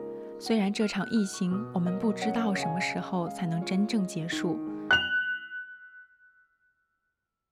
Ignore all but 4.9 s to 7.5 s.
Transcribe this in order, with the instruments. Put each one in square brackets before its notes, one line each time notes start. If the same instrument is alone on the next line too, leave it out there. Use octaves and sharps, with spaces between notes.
[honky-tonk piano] F#6 F7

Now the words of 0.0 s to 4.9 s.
虽然这场疫情，我们不知道什么时候才能真正结束。